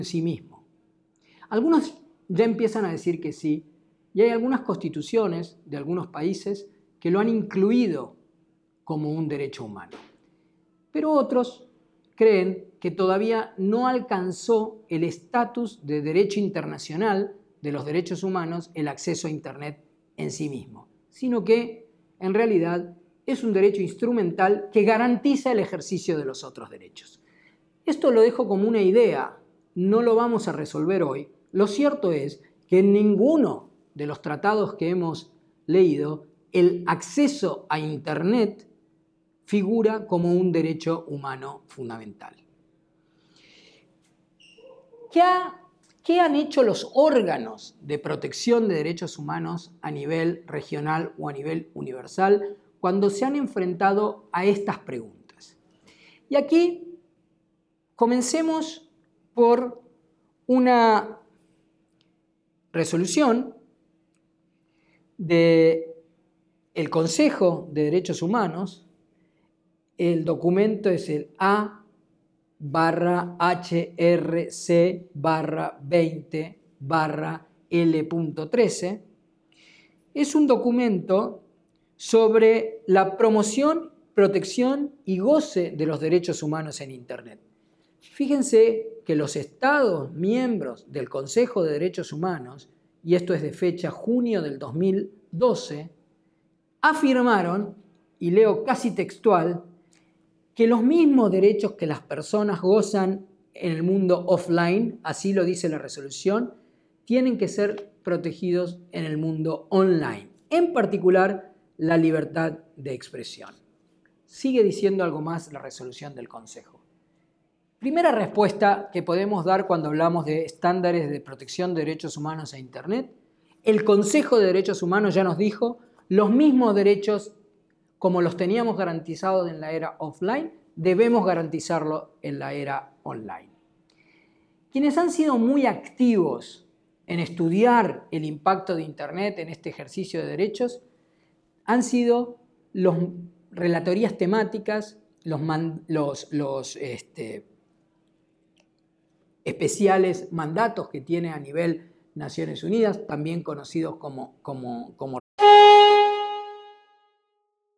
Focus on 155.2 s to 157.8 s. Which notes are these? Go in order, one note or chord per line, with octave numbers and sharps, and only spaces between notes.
G#4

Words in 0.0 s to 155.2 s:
en sí mismo. Algunos ya empiezan a decir que sí, y hay algunas constituciones de algunos países que lo han incluido como un derecho humano. Pero otros creen que todavía no alcanzó el estatus de derecho internacional de los derechos humanos el acceso a Internet en sí mismo, sino que en realidad es un derecho instrumental que garantiza el ejercicio de los otros derechos. Esto lo dejo como una idea, no lo vamos a resolver hoy. Lo cierto es que en ninguno de los tratados que hemos leído el acceso a Internet figura como un derecho humano fundamental. ¿Qué, ¿Qué, han hecho los órganos de protección de derechos humanos a nivel regional o a nivel universal cuando se han enfrentado a estas preguntas? Y aquí comencemos por una resolución del el Consejo de Derechos Humanos el documento es el A barra HRC barra 20 barra L.13. Es un documento sobre la promoción, protección y goce de los derechos humanos en Internet. Fíjense que los estados miembros del Consejo de Derechos Humanos, y esto es de fecha junio del 2012, afirmaron, y leo casi textual, que los mismos derechos que las personas gozan en el mundo offline, así lo dice la resolución, tienen que ser protegidos en el mundo online, en particular la libertad de expresión. Sigue diciendo algo más la resolución del Consejo. Primera respuesta que podemos dar cuando hablamos de estándares de protección de derechos humanos e Internet. El Consejo de Derechos Humanos ya nos dijo los mismos derechos como los teníamos garantizados en la era offline, debemos garantizarlo en la era online. Quienes han sido muy activos en estudiar el impacto de Internet en este ejercicio de derechos han sido las relatorías temáticas, los, este, especiales mandatos que tiene a nivel Naciones Unidas, también conocidos como, como